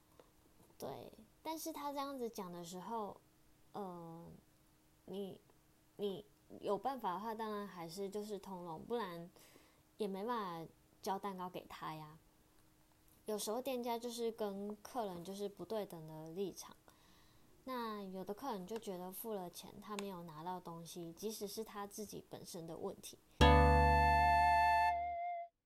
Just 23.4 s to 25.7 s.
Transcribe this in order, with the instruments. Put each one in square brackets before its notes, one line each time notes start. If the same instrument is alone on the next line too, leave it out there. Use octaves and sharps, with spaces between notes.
[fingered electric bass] D2 [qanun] B3 D4 C#5 [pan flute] F5 [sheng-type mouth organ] A5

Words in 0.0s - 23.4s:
对。但是他这样子讲的时候，呃，你你有办法的话，当然还是就是通融，不然也没办法交蛋糕给他呀。有时候店家就是跟客人就是不对等的立场。那有的客人就觉得付了钱，他没有拿到东西，即使是他自己本身的问题，